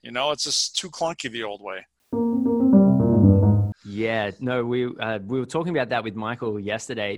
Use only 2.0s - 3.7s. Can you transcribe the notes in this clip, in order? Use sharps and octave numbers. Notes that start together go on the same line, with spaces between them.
A#3
C4
A#3
C4
G3
C3
A#2
G#2
G2
G#2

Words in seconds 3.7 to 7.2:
yeah, no, we uh, we were talking about that with Michael yesterday.